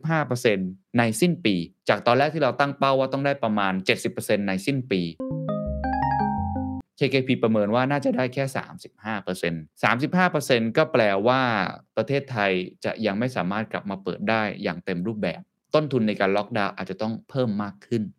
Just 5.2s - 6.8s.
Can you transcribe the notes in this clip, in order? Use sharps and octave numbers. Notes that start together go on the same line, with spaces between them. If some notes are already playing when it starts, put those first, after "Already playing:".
Already playing: C4 C5
D#3
G#3 D#5
C#2
C4 G5
G#5
C#3 A#5
G#5
G#3 G5
F2
C4